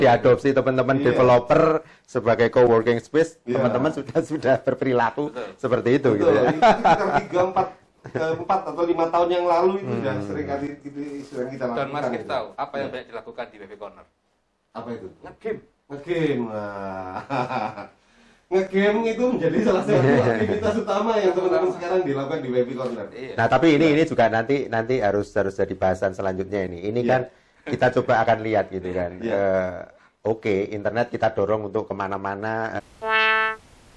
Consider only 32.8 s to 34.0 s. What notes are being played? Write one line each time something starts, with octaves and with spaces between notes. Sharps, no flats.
A3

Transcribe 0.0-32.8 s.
diadopsi teman-teman Iya. developer sebagai co-working space, Iya. teman-teman sudah sudah berperilaku Betul. seperti itu gitu Betul, ya. itu sekitar tiga empat eh, empat atau lima tahun yang lalu itu sudah Hmm. sering kali itu sering kita lakukan. dan mas kita gitu. tahu apa yang Ya. banyak dilakukan di WP Corner Apa itu? ngegame Ngegame. Ngegame itu menjadi salah satu aktivitas utama yang teman-teman sekarang dilakukan di Baby Corner. iya Nah, tapi ini ini juga nanti nanti harus harus jadi bahasan selanjutnya ini. Ini Iya. kan kita coba akan lihat gitu kan. Iya. Eh, Oke, internet kita dorong untuk ke mana-mana Iya.